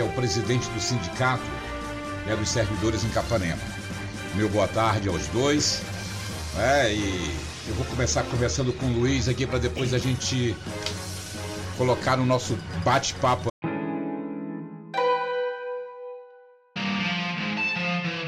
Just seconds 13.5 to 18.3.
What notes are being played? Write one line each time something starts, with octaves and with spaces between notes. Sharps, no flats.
E3 G#3 A3 C#4 D4
B4 G5
G2 A#3
F3
C#2 G#2
A5
F3
E3